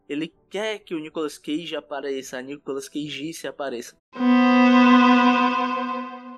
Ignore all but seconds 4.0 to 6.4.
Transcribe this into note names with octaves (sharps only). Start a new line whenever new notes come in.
B3 C5